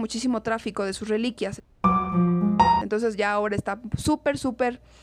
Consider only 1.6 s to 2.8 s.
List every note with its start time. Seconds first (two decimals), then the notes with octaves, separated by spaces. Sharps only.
1.84 F#3 D6
2.12 F3
2.41 G#3
2.60 A#5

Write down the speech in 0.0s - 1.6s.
Muchísimo tráfico de sus reliquias.